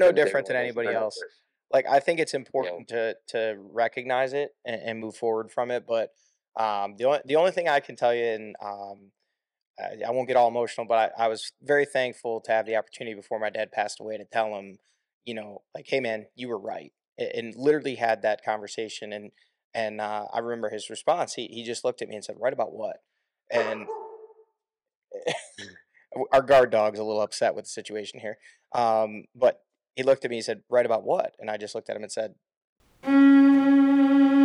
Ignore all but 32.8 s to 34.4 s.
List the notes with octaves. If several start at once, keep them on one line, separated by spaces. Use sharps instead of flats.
C#4
C#4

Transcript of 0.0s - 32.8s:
no different than anybody else. Like I think it's important to to recognize it and, and move forward from it. But um, the only the only thing I can tell you, and um, I, I won't get all emotional, but I, I was very thankful to have the opportunity before my dad passed away to tell him, you know, like, hey man, you were right, and literally had that conversation. And and uh, I remember his response. He he just looked at me and said, "Right about what?" And our guard dog's a little upset with the situation here. Um, but he looked at me and said, Right about what? And I just looked at him and said,